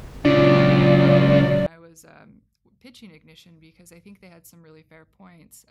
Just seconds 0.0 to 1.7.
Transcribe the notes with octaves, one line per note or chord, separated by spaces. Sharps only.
C#2 A#2 C#3 F#3 D4 F4 D5